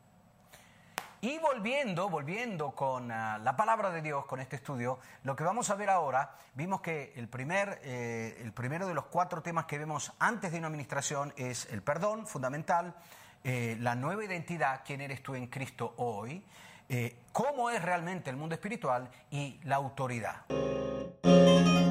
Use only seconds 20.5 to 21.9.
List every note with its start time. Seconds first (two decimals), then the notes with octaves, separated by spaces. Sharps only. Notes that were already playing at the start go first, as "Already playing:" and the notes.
Already playing: C#2 C3 D#3
21.24 F2 C#3 F3
21.47 C5
21.56 C#5
21.66 D#5
21.76 F5